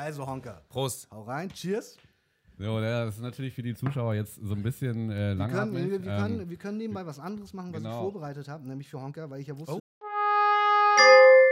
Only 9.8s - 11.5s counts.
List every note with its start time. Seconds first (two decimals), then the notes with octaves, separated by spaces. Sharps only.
10.04 G#4
10.98 C5 D6 A6 C7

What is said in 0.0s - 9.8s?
Also, Honka. Prost. Hau rein. Cheers. So, das ist natürlich für die Zuschauer jetzt so ein bisschen äh, Wir können, langatmig. wir, wir, Ähm, können, wir können nebenbei was anderes machen, was ich genau. vorbereitet habe, nämlich für Honka, weil ich ja wusste, Oh.